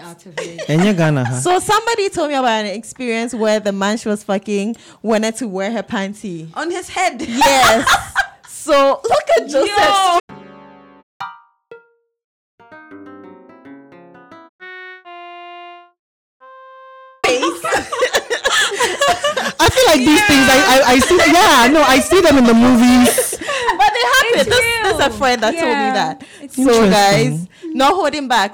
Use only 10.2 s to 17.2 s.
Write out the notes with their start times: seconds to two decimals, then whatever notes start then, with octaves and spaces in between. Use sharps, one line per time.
10.29 D2 G3 B3 C#4 G#4
11.20 G5 A#5 B5 D6 D#6 F6
11.71 A#4
12.60 A#3
12.72 D#4
12.91 G2
13.06 C4
13.24 F#3
13.49 E4
13.65 C#3
13.92 F3
14.14 B3
14.31 E4
14.61 F#4
15.05 F4
16.41 C5